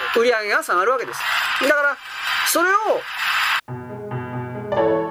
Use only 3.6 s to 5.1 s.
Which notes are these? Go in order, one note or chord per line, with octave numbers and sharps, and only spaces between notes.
B2
G#3
B2
B2
G#3
D5
E3 A4 C#5